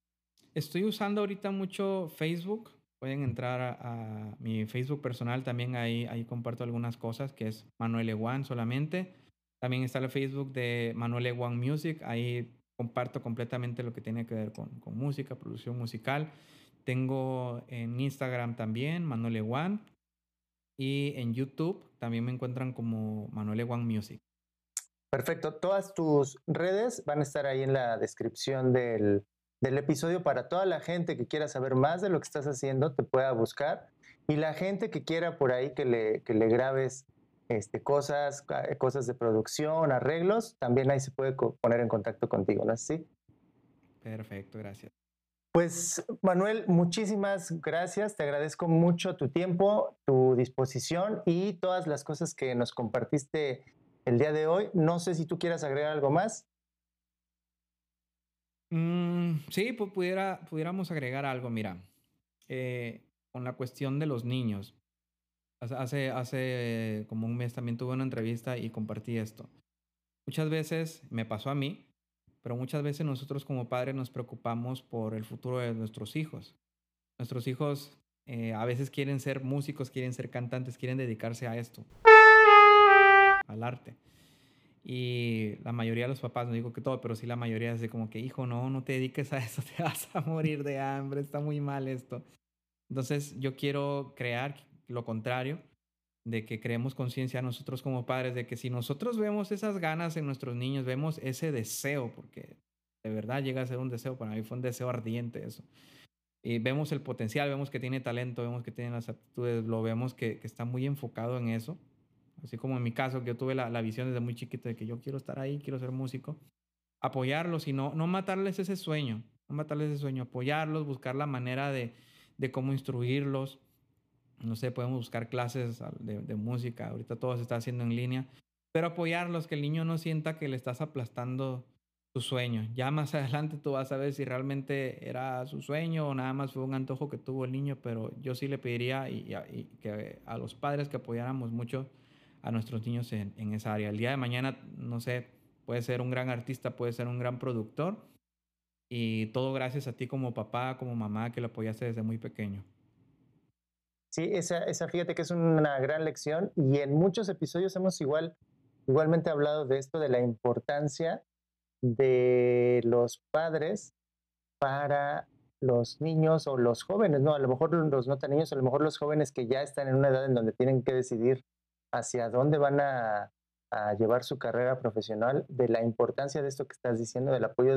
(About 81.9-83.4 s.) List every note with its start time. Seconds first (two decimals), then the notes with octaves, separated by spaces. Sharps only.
82.06 A4
82.46 G#4
82.87 G4